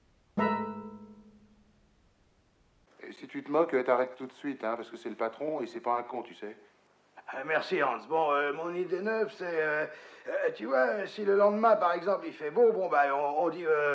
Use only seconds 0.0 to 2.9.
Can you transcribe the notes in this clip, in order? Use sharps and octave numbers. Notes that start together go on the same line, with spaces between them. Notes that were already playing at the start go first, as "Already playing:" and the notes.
G#3 A3 B4 E5 A#5